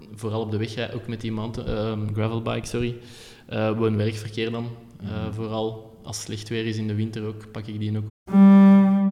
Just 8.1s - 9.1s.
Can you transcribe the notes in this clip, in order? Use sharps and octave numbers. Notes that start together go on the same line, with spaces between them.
G3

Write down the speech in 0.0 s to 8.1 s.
vooral op de weg rijd, ook met die mountain, ehm, gravelbike, sorry. Eh woon-werkverkeer dan. Eh, Vooral als het slecht weer is in de winter ook, pak ik die ook